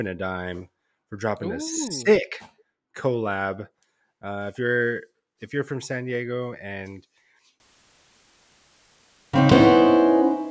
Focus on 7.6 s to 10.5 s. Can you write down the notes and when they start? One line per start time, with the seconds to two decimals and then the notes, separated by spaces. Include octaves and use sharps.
9.33 C#3 C4 D#4
9.51 B3 C#4 D#4 E4 B4 C5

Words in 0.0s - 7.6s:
and a Dime for dropping a sick collab. Uh, if you're if you're from San Diego and